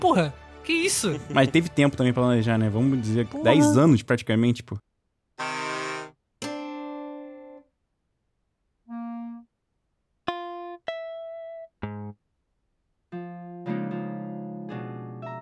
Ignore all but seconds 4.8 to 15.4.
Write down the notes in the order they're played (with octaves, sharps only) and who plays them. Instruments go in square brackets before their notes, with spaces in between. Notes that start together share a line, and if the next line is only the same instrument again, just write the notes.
[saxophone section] C3 D#3
[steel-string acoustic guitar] C4 D4
[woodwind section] A#3
[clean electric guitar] F4
E5
G#2
[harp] F3
C#3 F3 G#3 A#3 D4 D#4
F3
B2 D4 G#4
E5 A#5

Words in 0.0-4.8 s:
Porra, que isso? Mas teve tempo também pra planejar, né? Vamos dizer, Porra. 10 anos praticamente, pô.